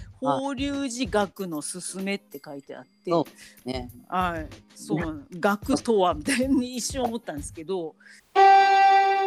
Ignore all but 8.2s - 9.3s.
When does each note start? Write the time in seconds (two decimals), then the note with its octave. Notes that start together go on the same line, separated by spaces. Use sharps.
8.36 G4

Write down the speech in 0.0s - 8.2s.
「法隆寺学のすすめ」って書いてあってそうね。はい。そう学とはみたいに一瞬思ったんですけど